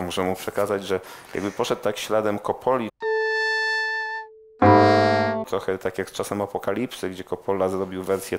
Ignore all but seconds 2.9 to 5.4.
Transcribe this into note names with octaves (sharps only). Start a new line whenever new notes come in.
A4 A5
G#2 A3 A#3 G4 B5